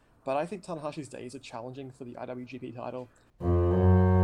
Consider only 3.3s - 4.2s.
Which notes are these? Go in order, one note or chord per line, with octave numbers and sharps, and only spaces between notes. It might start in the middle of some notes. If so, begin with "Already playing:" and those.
F2
F#2